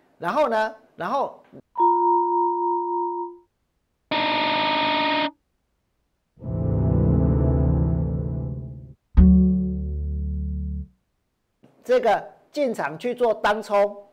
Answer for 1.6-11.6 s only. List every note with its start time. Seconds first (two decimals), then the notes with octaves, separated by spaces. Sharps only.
1.76 F4 A#5 B5
4.12 D4 D#4
6.41 G#1 D2 C3 E3
9.17 D2 F#3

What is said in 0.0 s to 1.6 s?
然后呢，然后